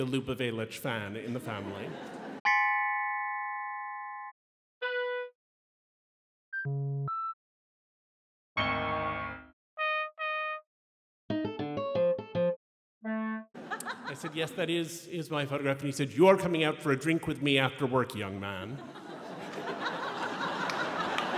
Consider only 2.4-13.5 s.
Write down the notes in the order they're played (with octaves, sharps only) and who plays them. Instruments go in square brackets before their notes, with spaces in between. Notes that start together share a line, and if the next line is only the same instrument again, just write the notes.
[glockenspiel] G#5 C6 A6 B6 C#7
[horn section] B4
[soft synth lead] G6
C#3
E6
[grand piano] G#1 D2 G7 [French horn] D#3 [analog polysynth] C#6
[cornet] D#5
D#5
[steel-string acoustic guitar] D#4
A4
D3
C#5
F3
A4
F3
[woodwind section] A3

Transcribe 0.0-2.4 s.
Ljuba Welitsch fan in the family.